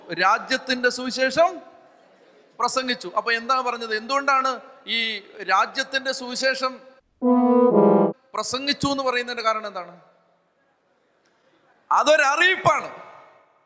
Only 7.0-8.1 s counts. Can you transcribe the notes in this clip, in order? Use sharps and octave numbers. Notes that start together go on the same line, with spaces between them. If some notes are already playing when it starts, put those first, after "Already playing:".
A#3 B3
E3 F3 G3 G#3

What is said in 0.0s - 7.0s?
രാജ്യത്തിന്റെ സുവിശേഷം പ്രസംഗിച്ചു. അപ്പൊ എന്താണ് പറഞ്ഞത്? എന്തുകൊണ്ടാണ് ഈ രാജ്യത്തിന്റെ സുവിശേഷം